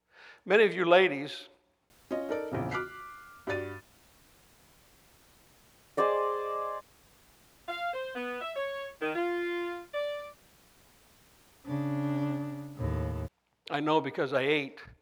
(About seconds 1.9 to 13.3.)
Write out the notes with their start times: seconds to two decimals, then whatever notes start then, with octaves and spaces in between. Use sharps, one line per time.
2.11 C#4 F4 D#5
2.29 D#4 A4 A#4 D5
2.52 A#1 E2 C#3
2.71 D6 F6 F#6 B6 C7
3.47 G2 F#4 D5 A6 D#7
5.97 G#4 C5 D5 D#5
7.69 F5
7.94 C5
8.15 B3
8.42 E5
8.56 C#5
9.01 D#3
9.15 F4
9.93 D5
11.66 C#3 D4
12.76 D#2 A2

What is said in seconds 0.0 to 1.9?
Many of you ladies,